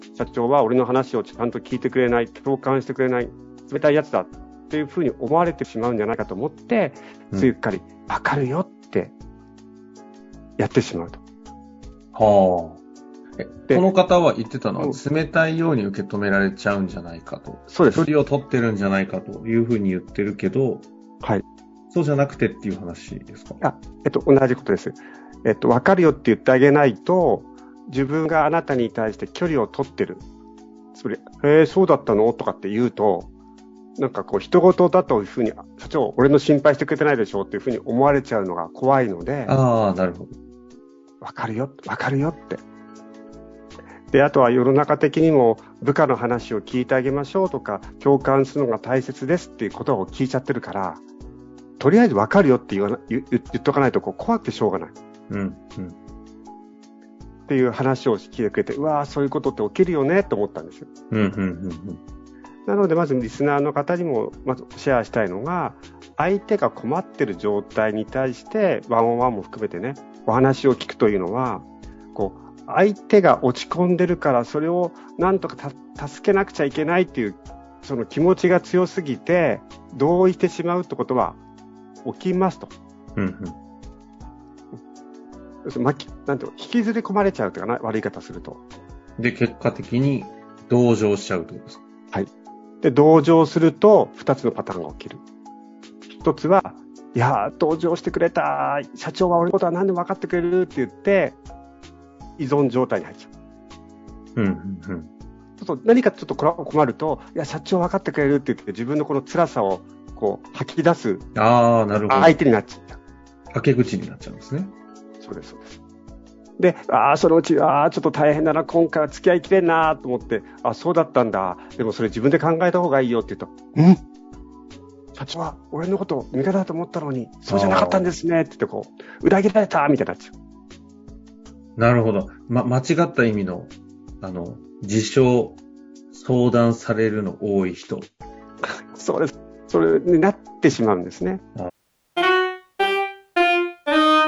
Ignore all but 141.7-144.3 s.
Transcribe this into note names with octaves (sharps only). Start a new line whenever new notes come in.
F4
F#4
G4
F4
D4
D#4